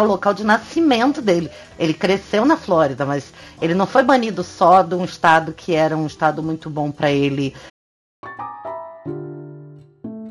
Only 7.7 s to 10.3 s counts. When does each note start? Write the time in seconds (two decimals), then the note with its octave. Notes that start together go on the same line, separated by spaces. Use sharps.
8.23 C#6 A6
8.39 G#5 A#5 D6 D#6
8.65 E5 A#5 B5
9.05 D3 F4 G4
10.04 A3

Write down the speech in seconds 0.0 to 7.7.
o local de nascimento dele. Ele cresceu na Flórida, mas ele não foi banido só de um estado que era um estado muito bom para ele